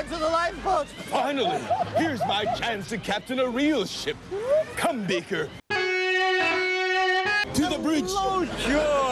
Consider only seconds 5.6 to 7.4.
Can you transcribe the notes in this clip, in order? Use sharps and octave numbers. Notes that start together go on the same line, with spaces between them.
G#4
F#4
E4
F#4
G#4